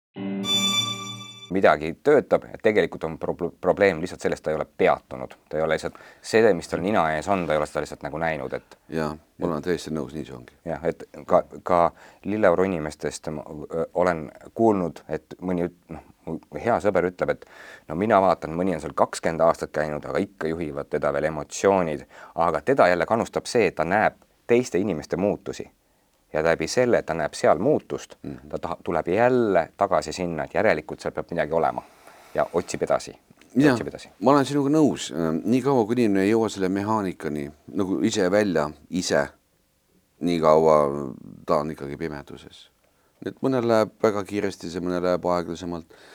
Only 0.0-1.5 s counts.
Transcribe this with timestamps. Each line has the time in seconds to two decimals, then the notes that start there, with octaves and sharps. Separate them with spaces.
0.16 A#2 G3 D4 G4
0.45 A#2 G3 D4 G4 D6